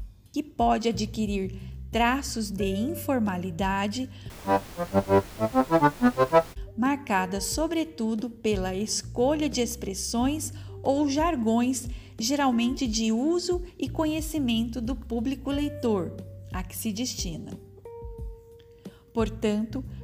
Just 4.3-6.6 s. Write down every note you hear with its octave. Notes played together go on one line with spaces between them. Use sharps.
G2 G3
F3
G2 G3
G2 G3
A2 A3
C3 C4
E3 E4
D3 D4
B2 B3
C3 C4
E3 E4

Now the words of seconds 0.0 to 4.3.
que pode adquirir traços de informalidade,